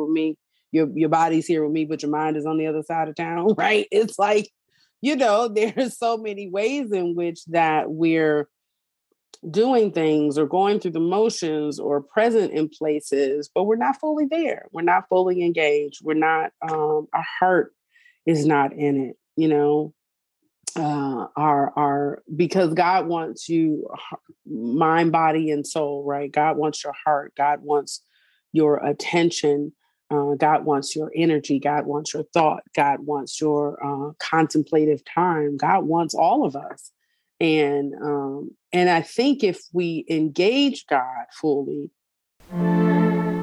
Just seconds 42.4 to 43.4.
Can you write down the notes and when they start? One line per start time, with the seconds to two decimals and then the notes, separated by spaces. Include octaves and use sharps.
42.52 F3 A3 D4 A4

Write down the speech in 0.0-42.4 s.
with me your your body's here with me, but your mind is on the other side of town, right? It's like, you know, there's so many ways in which that we're doing things or going through the motions or present in places, but we're not fully there. We're not fully engaged. We're not, um, our heart is not in it, you know. Uh, our our because God wants you mind, body, and soul, right? God wants your heart. God wants your attention uh, God wants your energy. God wants your thought. God wants your uh, contemplative time. God wants all of us. And um, and I think if we engage God fully,